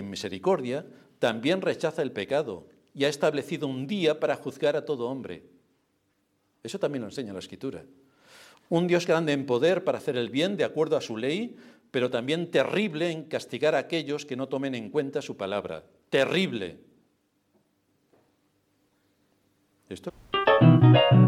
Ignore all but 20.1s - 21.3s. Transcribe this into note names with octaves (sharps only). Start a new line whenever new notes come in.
G4
A4 C#5 D#5 G5 A5
B2 D#3 E3 E4
B2 D#4
B4 C#5 D#5 F5 A5 A#5
B2 D3 F#3